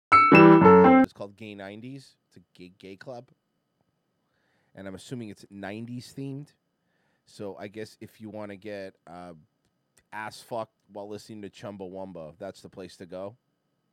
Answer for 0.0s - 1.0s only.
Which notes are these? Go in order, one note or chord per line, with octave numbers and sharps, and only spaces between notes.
E6 C#7
E3 G3 E7
F#2 A4
C4 C5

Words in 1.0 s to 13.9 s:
It's called Gay '90s. It's a gay gay club, and I'm assuming it's '90s themed. So I guess if you want to get uh, ass fucked while listening to Chumbawamba, that's the place to go.